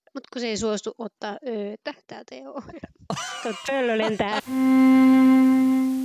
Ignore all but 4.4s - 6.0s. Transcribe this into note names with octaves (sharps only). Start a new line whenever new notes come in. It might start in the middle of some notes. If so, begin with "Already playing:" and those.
C4